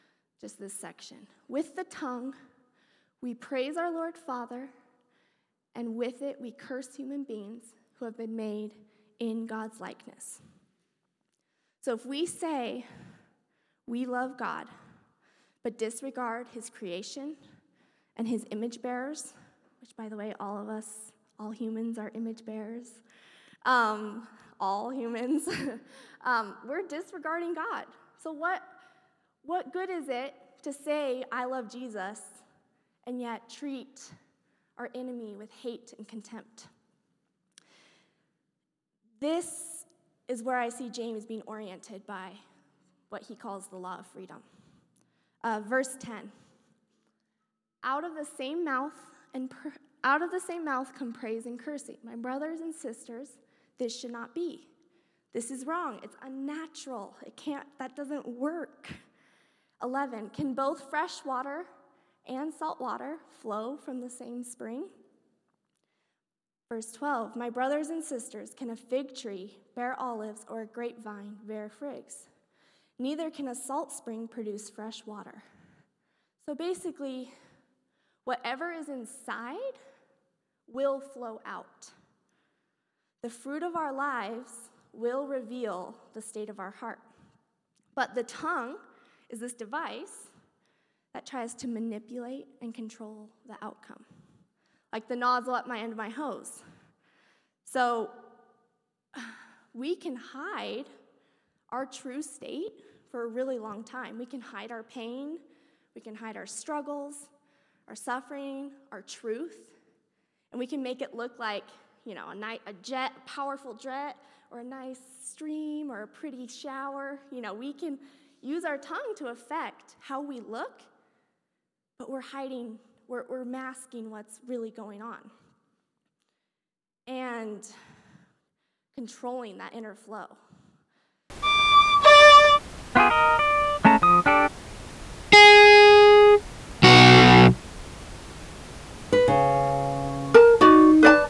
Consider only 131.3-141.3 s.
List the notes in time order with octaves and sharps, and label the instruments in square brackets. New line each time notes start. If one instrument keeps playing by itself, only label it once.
[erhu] D6
D5
[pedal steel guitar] B3 F4 G4 G#4
A#4 D#5
D5
G#3 A3 C#4 A5 A#5
F3 D#6
D4 G4 A4 D5
[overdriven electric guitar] G#4
B1 F#4
[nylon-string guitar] B4
C#3
[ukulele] A#4 A5
[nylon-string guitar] D#4 [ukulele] F#4 D5
[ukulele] B4 D5 A5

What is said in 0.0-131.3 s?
just this section. With the tongue, we praise our Lord Father, and with it, we curse human beings who have been made in God's likeness. So if we say we love God, but disregard his creation and his image bearers, which, by the way, all of us, all humans are image bearers, um, all humans, um, we're disregarding God. So, what, what good is it to say, I love Jesus, and yet treat our enemy with hate and contempt. This is where I see James being oriented by what he calls the law of freedom. Uh, verse 10 Out of the same mouth and out of the same mouth come praise and cursing. My brothers and sisters, this should not be. This is wrong. It's unnatural. It can't, that doesn't work. 11. Can both fresh water and salt water flow from the same spring? Verse 12. My brothers and sisters, can a fig tree bear olives or a grapevine bear figs? Neither can a salt spring produce fresh water. So basically, whatever is inside will flow out. The fruit of our lives will reveal the state of our heart. But the tongue is this device that tries to manipulate and control the outcome, like the nozzle at my end of my hose. So we can hide our true state for a really long time. We can hide our pain, we can hide our struggles, our suffering, our truth, and we can make it look like, you know, a, night, a jet, a powerful jet, or a nice stream, or a pretty shower. You know, we can use our tongue to affect how we look, but we're hiding, we're, we're masking what's really going on. And controlling that inner flow.